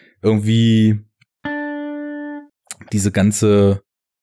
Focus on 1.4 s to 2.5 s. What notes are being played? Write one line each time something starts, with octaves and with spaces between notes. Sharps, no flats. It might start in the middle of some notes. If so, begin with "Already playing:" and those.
D4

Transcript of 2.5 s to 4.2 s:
diese ganze